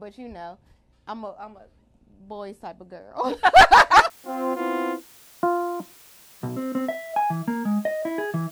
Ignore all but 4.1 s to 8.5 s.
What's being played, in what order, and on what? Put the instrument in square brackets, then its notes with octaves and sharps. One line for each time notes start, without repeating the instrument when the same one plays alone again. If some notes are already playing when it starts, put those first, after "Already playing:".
[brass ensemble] C4 F4
B3 C4 E4 F4
[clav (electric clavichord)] F4
[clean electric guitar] B1
C4
C4
E5
G#5
E3
A#3
G#3
D#5
E4
G#4
E3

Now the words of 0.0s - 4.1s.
But you know, I'm a I'm a boys type of girl.